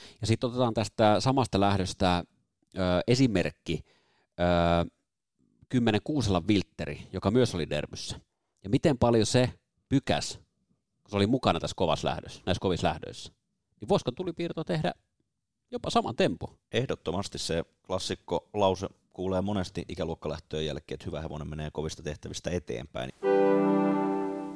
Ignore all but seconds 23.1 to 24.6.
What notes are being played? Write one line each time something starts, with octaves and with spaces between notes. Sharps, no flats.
E3 G3 D4 G4 B4